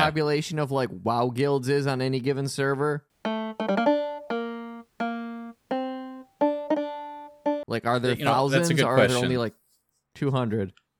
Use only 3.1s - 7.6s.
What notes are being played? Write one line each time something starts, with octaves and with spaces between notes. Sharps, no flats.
A3
A3
G3
A#3
D4
A#3
A#3
C4
D4
D#4
D4
D4